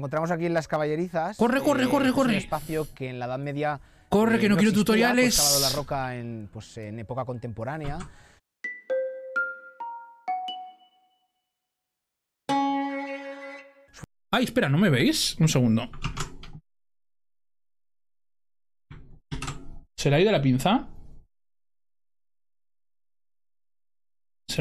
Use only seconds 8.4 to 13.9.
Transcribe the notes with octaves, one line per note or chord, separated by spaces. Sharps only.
B6
C5
F6
A#5
F#5
F#7
C#4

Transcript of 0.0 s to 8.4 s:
encontramos aquí en las caballerizas. Corre, corre, corre, es corre. Un espacio que en la Edad Media. Corre, que no quiero existía, tutoriales. La roca en, pues, en época contemporánea.